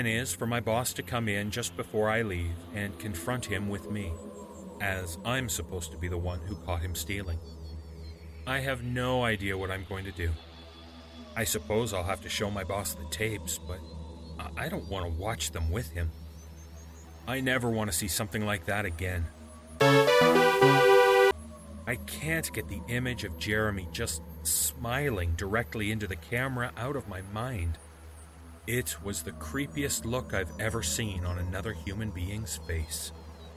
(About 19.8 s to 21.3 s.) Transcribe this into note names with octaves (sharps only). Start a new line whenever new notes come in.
C#3 A4 C#5
B4 D5
E3 B3
G4 B4
C#3 G4 B4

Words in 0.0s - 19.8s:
is for my boss to come in just before I leave and confront him with me, as I'm supposed to be the one who caught him stealing. I have no idea what I'm going to do. I suppose I'll have to show my boss the tapes, but I don't want to watch them with him. I never want to see something like that again.